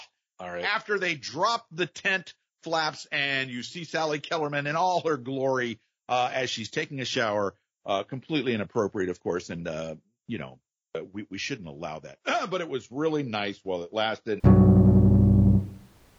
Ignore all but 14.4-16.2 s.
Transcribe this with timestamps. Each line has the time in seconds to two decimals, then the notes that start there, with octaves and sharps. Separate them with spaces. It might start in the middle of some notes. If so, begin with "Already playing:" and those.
14.44 B1 G2 F#3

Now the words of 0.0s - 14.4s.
Oh, all right. After they dropped the tent flaps and you see Sally Kellerman in all her glory, uh, as she's taking a shower, uh, completely inappropriate, of course. And, uh, you know, uh, we, we shouldn't allow that, but it was really nice while it lasted.